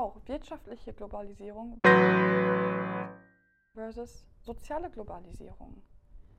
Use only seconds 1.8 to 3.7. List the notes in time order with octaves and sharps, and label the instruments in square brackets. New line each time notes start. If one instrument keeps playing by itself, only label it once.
[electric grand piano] A1 F#3 B4 C6 G6 A#6